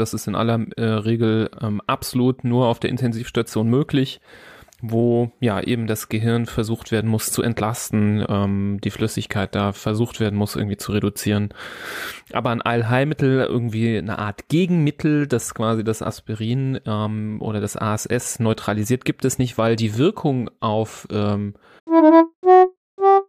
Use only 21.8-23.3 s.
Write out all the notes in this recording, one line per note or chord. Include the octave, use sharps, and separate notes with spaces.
E4
D#4
E4
F#4
G4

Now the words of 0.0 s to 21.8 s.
Das ist in aller äh, Regel ähm, absolut nur auf der Intensivstation möglich, wo ja eben das Gehirn versucht werden muss zu entlasten, ähm, die Flüssigkeit da versucht werden muss irgendwie zu reduzieren. Aber ein Allheilmittel, irgendwie eine Art Gegenmittel, das quasi das Aspirin ähm, oder das ASS neutralisiert, gibt es nicht, weil die Wirkung auf ähm,